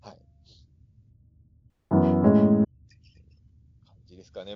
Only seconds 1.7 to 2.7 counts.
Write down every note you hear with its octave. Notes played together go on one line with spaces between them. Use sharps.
F#2 E3 B3
A2 G#3 C#4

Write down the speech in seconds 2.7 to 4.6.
感じですかね。